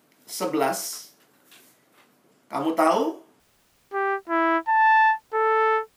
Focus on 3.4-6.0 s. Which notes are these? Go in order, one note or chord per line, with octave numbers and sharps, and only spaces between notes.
G4
E4
A5
A4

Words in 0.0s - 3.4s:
11. Kamu tahu